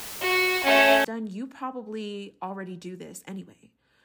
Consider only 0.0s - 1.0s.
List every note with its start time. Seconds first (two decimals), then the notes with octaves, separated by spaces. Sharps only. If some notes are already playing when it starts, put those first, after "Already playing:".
0.21 F#4
0.64 A3 C#4